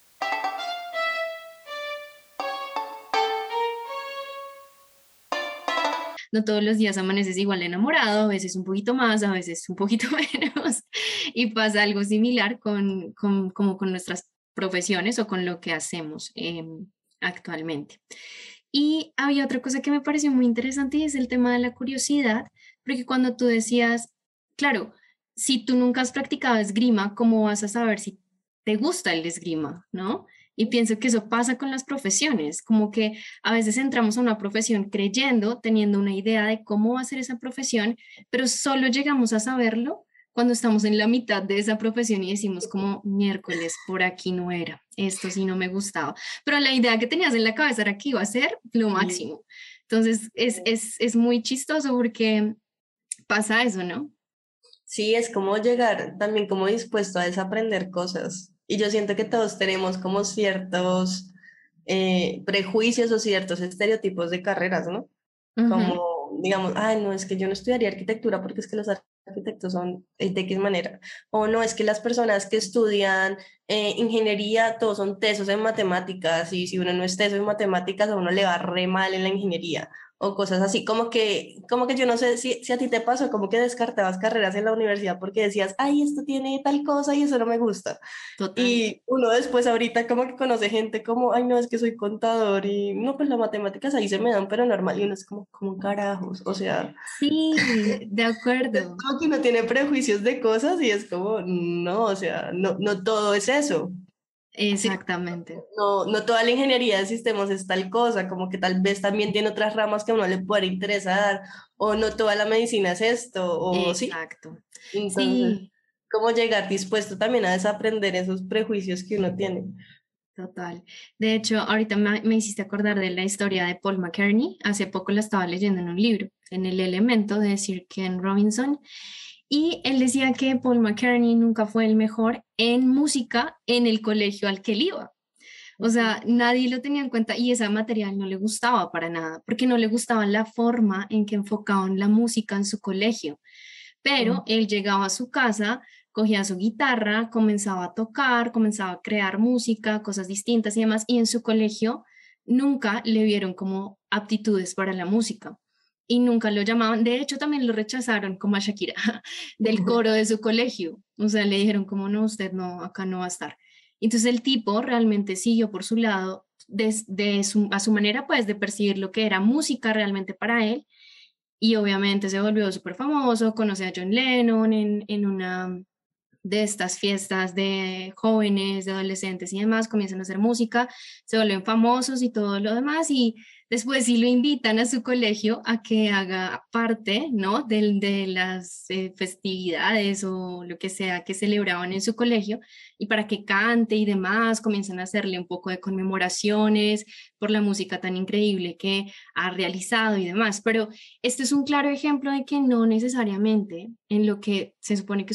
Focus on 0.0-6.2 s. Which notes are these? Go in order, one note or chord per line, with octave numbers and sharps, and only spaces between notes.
G4 E5
A4
G4
F5
E5
D5
G4 C#5
A4
G4 A4
A#4
C#5
F4 D5
F4 E5
E4
D4
E4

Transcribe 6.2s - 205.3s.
no todos los días amaneces igual enamorado, a veces un poquito más, a veces un poquito menos y pasa algo similar con, con como con nuestras profesiones o con lo que hacemos em, actualmente. Y había otra cosa que me pareció muy interesante y es el tema de la curiosidad, porque cuando tú decías, claro, si tú nunca has practicado esgrima, ¿cómo vas a saber si te gusta el esgrima? ¿No? Y pienso que eso pasa con las profesiones, como que a veces entramos a una profesión creyendo, teniendo una idea de cómo va a ser esa profesión, pero solo llegamos a saberlo cuando estamos en la mitad de esa profesión y decimos como miércoles, por aquí no era, esto sí no me gustaba, pero la idea que tenías en la cabeza era que iba a ser lo máximo. Entonces es, es, es muy chistoso porque pasa eso, ¿no? Sí, es como llegar también como dispuesto a desaprender cosas. Y yo siento que todos tenemos como ciertos eh, prejuicios o ciertos estereotipos de carreras, ¿no? Como, digamos, ay, no, es que yo no estudiaría arquitectura porque es que los arquitectos son de X manera. O no, es que las personas que estudian eh, ingeniería, todos son tesos en matemáticas y si uno no es teso en matemáticas, a uno le va re mal en la ingeniería o cosas así, como que, como que yo no sé si, si a ti te pasó, como que descartabas carreras en la universidad porque decías, ay, esto tiene tal cosa y eso no me gusta. Y uno después ahorita como que conoce gente como, ay, no, es que soy contador y no, pues las matemáticas ahí se me dan, pero normal, y uno es como, como carajos, o sea. Sí, de acuerdo. Como que uno tiene prejuicios de cosas y es como, no, o sea, no, no todo es eso. Exactamente. no, no toda la ingeniería de sistemas es tal cosa, como que tal vez también tiene otras ramas que a uno le puede interesar, o no toda la medicina es esto, o Exacto. sí. sí. ¿Cómo llegar dispuesto también a desaprender esos prejuicios que uno tiene? Total. De hecho, ahorita me, me, hiciste acordar de la historia de Paul McCartney. Hace poco la estaba leyendo en un libro, en El Elemento de Sir Ken Robinson. Y él decía que Paul McCartney nunca fue el mejor en música en el colegio al que él iba. O sea, nadie lo tenía en cuenta y esa material no le gustaba para nada, porque no le gustaba la forma en que enfocaban la música en su colegio. Pero él llegaba a su casa, cogía su guitarra, comenzaba a tocar, comenzaba a crear música, cosas distintas y demás, y en su colegio nunca le vieron como aptitudes para la música y nunca lo llamaban. De hecho, también lo rechazaron como a Shakira del coro de su colegio. O sea, le dijeron como no, usted no, acá no va a estar. Entonces el tipo realmente siguió por su lado, de, su, a su manera pues de percibir lo que era música realmente para él. Y obviamente se volvió súper famoso, conoce a John Lennon en, en una de estas fiestas de jóvenes, de adolescentes y demás, comienzan a hacer música, se vuelven famosos y todo lo demás y Después sí lo invitan a su colegio a que haga parte, ¿no? De, de las eh, festividades o lo que sea que celebraban en su colegio y para que cante y demás, comienzan a hacerle un poco de conmemoraciones por la música tan increíble que ha realizado y demás. Pero este es un claro ejemplo de que no necesariamente en lo que se supone que